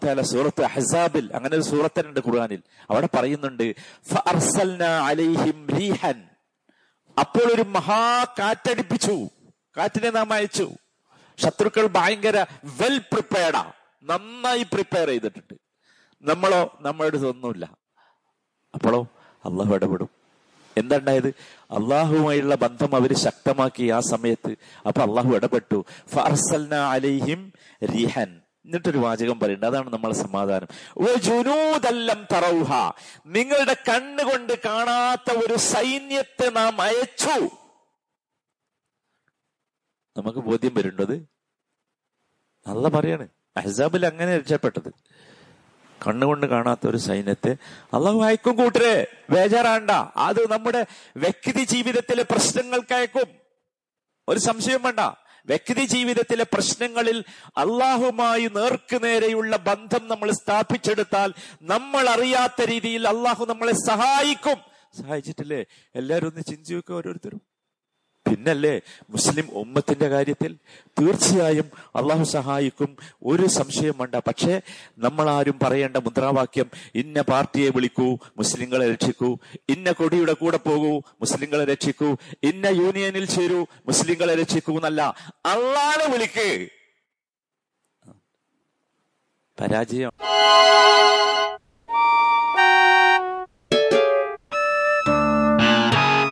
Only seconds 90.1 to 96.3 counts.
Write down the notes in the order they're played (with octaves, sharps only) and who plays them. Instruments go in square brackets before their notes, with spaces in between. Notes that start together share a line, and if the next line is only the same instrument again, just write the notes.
[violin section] G#4 E5 F#5 C6 F#6
[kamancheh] A#5 D6
[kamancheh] F#4 [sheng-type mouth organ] G5 A#5
[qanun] A4 E5 G#5 [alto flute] D5
[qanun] G4 G#4 F5 [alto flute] C#5
[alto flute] D5 [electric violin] E6
[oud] D2 [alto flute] D4
[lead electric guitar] A#2 [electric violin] A5 F#6
[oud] C#3 [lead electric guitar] A#3 G#4 [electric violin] E5 D#6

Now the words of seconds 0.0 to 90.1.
താല സൂറത്ത് അഹസാബിൽ അങ്ങനെ ഒരു സൂറത്തനുണ്ട് ഖുർആനിൽ. അവിടെ പറയുന്നുണ്ട് അപ്പോൾ ഒരു മഹാ കാറ്റടിപ്പിച്ചു. കാറ്റിനെ നാം അയച്ചു. ശത്രുക്കൾ ഭയങ്കര വെൽ പ്രിപ്പയർഡാ നന്നായി പ്രിപ്പയർ ചെയ്തിട്ടുണ്ട്. നമ്മളോ നമ്മളുടെ ഒന്നുമില്ല. അപ്പോഴോ അള്ളാഹു ഇടപെടും. എന്തുണ്ടായത് അള്ളാഹുമായുള്ള ബന്ധം അവർ ശക്തമാക്കി ആ സമയത്ത്. അപ്പൊ അള്ളാഹു ഇടപെട്ടു. ഫർസൽന അലൈഹിം റിഹൻ. എന്നിട്ടൊരു വാചകം പറയുന്നുണ്ട്. അതാണ് നമ്മളെ സമാധാനം. ജുനൂദല്ലം തറൗഹ. നിങ്ങളുടെ കണ്ണുകൊണ്ട് കാണാത്ത ഒരു സൈന്യത്തെ നാം അയച്ചു. നമുക്ക് ബോധ്യം വരുന്നത് അല്ല പറയാണ്. അഹ്സാബിൽ അങ്ങനെ രക്ഷപ്പെട്ടത്. കണ്ണുകൊണ്ട് കാണാത്ത ഒരു സൈന്യത്തെ അള്ളാഹു അയക്കും കൂട്ടരെ ബേജാറാണ്ട. അത് നമ്മുടെ വ്യക്തി ജീവിതത്തിലെ പ്രശ്നങ്ങൾക്ക് അയക്കും. ഒരു സംശയം വേണ്ട. വ്യക്തി ജീവിതത്തിലെ പ്രശ്നങ്ങളിൽ അള്ളാഹുമായി നേർക്കുനേരെയുള്ള ബന്ധം നമ്മൾ സ്ഥാപിച്ചെടുത്താൽ നമ്മൾ അറിയാത്ത രീതിയിൽ അള്ളാഹു നമ്മളെ സഹായിക്കും. സഹായിച്ചിട്ടില്ലേ? എല്ലാവരും ഒന്ന് ചിന്തിച്ചു വെക്കുക ഓരോരുത്തരും. പിന്നല്ലേ മുസ്ലിം ഉമ്മത്തിന്റെ കാര്യത്തിൽ തീർച്ചയായും അള്ളാഹു സഹായിക്കും. ഒരു സംശയം വേണ്ട. പക്ഷേ നമ്മൾ ആരും പറയേണ്ട മുദ്രാവാക്യം ഇന്ന പാർട്ടിയെ വിളിക്കൂ മുസ്ലിങ്ങളെ രക്ഷിക്കൂ. ഇന്ന കൊടിയുടെ കൂടെ പോകൂ മുസ്ലിങ്ങളെ രക്ഷിക്കൂ. ഇന്ന യൂണിയനിൽ ചേരൂ മുസ്ലിങ്ങളെ രക്ഷിക്കൂ എന്നല്ല. അള്ളാനെ വിളിക്ക്. പരാജയം